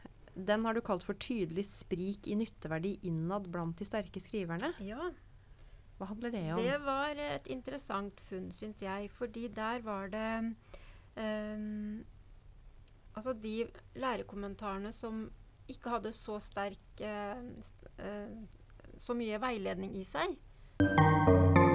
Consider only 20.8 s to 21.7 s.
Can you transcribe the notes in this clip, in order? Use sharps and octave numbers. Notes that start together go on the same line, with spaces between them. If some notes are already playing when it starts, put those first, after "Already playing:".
Already playing: G2 G6
D#3
F#2
F3